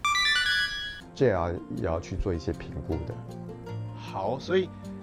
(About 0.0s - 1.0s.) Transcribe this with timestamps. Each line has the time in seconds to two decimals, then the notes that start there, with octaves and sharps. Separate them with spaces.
0.05 D6
0.15 B6
0.25 A6
0.36 F#6
0.46 G#6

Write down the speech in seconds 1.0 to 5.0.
这要也要去做一些评估的。好，所以